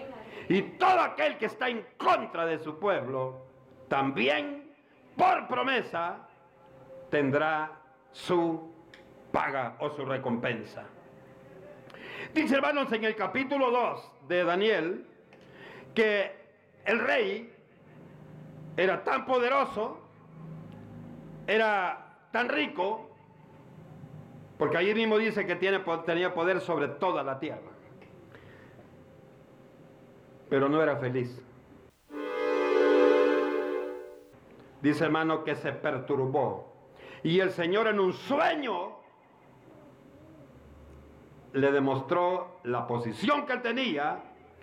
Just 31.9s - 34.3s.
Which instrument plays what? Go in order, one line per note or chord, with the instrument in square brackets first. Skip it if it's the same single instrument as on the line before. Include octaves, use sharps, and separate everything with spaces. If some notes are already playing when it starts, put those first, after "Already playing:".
[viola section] D4 F#4 G#4 A4 B4 C5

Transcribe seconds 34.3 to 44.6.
Dice hermano que se perturbó. Y el Señor en un sueño le demostró la posición que tenía,